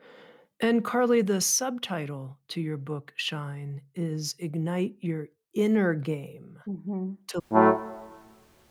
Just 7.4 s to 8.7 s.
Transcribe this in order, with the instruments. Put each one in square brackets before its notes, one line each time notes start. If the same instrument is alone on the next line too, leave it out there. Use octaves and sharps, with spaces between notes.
[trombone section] A2 F#3 A3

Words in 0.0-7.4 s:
And Carley, the subtitle to your book, Shine, is Ignite Your Inner Game hmm to